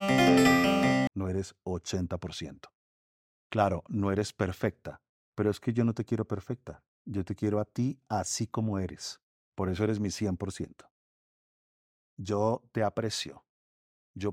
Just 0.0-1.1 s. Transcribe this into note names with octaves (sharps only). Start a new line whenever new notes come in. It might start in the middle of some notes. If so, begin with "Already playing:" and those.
Already playing: G3
C3
F4
F2
A4
F2 G4
G3
C3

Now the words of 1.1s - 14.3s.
no eres 80%. Claro, no eres perfecta, pero es que yo no te quiero perfecta. Yo te quiero a ti así como eres. Por eso eres mi 100%. Yo te aprecio. Yo